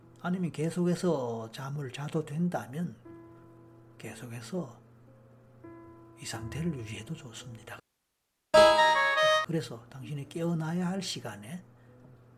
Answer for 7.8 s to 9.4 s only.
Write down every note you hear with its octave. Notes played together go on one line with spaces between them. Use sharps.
D#4 E4 G#4
A#5
C#5
D#5